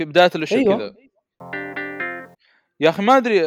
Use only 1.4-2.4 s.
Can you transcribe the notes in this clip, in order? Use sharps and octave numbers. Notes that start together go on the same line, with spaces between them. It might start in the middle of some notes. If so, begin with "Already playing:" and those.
Already playing: F2 C3
D4 G4
D4 G4
C4 F4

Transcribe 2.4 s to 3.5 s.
يا أخي ما أدري